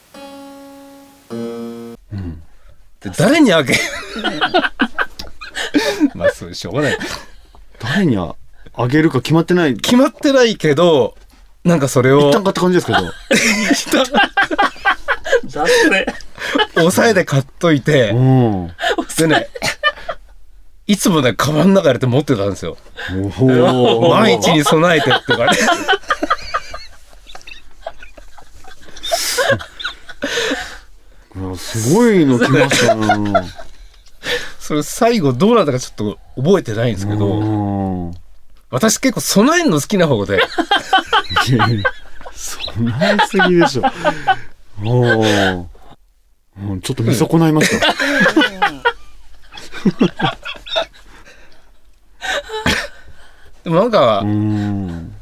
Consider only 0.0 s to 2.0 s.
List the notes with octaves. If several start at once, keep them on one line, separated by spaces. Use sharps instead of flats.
C#4
A#2